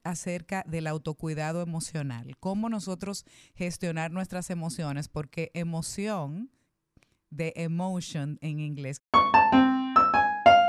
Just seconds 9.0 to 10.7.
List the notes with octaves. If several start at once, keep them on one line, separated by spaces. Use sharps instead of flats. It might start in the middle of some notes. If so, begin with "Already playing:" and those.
C#6
A5
C4
E6
G#5
F5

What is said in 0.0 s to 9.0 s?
acerca del autocuidado emocional, cómo nosotros gestionar nuestras emociones, porque emoción de emotion en inglés